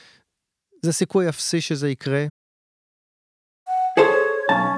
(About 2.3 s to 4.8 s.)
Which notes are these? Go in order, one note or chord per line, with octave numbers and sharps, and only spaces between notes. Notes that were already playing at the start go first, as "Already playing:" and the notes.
F#5
G#4 A4 C5 C#5
B1 C#4 A5